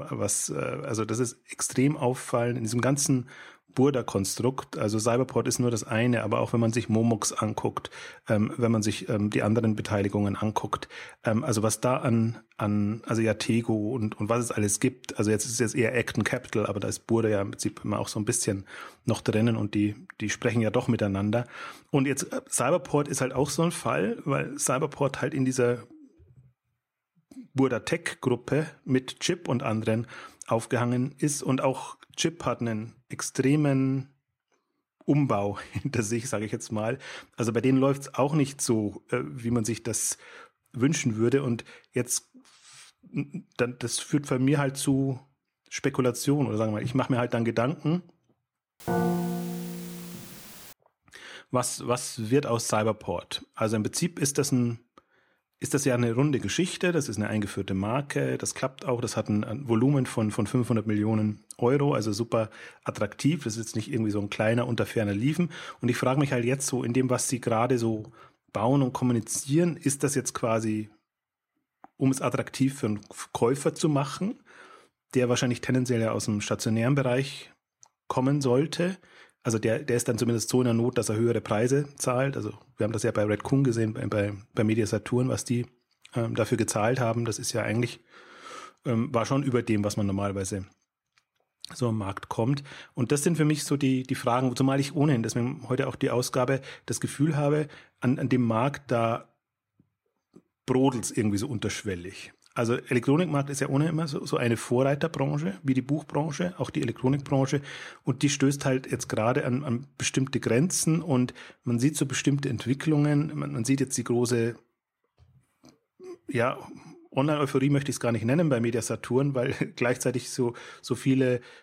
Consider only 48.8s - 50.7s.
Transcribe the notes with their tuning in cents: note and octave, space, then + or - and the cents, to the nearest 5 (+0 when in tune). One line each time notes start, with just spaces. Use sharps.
F3 +0 A#3 +10 F#5 +0